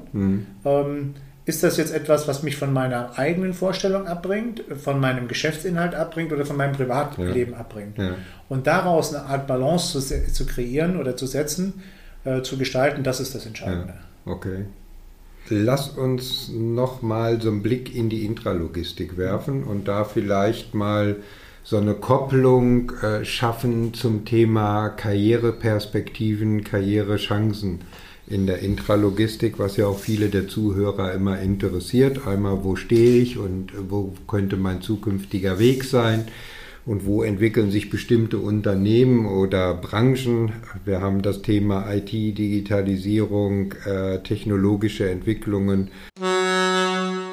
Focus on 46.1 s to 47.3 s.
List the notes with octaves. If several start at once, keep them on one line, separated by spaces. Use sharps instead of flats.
F#3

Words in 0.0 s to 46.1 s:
Mhm. Ähm, ist das jetzt etwas, was mich von meiner eigenen Vorstellung abbringt, von meinem Geschäftsinhalt abbringt oder von meinem Privatleben ja. abbringt? Ja. Und daraus eine Art Balance zu, zu kreieren oder zu setzen, äh, zu gestalten, das ist das Entscheidende. Ja. Okay. Lass uns noch mal so einen Blick in die Intralogistik werfen und da vielleicht mal so eine Kopplung äh, schaffen zum Thema Karriereperspektiven, Karrierechancen in der Intralogistik, was ja auch viele der Zuhörer immer interessiert. Einmal, wo stehe ich und wo könnte mein zukünftiger Weg sein und wo entwickeln sich bestimmte Unternehmen oder Branchen. Wir haben das Thema IT, Digitalisierung, äh, technologische Entwicklungen